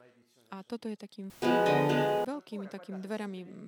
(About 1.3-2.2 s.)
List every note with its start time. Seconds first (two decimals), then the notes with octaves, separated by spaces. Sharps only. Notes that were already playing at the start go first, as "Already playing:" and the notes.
1.42 F3 G#3 B3
1.66 D3 D#5
1.89 F3 G#3 B3